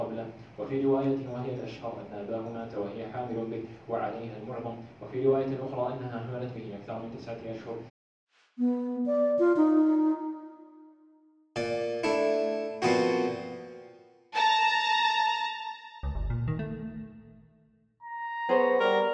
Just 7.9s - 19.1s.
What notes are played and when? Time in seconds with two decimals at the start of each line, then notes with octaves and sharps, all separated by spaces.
8.59 B3
9.06 D5
9.39 F4
9.57 D#4
11.56 A#2 D5
12.04 A3 D4 E4
12.82 A#2 F3 B3 C4 F#4
14.34 A5 A#5
16.03 C#2
16.15 G1
16.30 A#2
16.48 D#3
16.59 A3
18.03 A#5
18.49 B3 G#4 C5 C#5
18.80 G3 A#4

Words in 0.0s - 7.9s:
قبله. وفي رواية وهي الأشهر أن أباه مات وهي حامل به وعليها المعظم. وفي رواية أخرى أنها حملت به أكثر من تسعة أشهر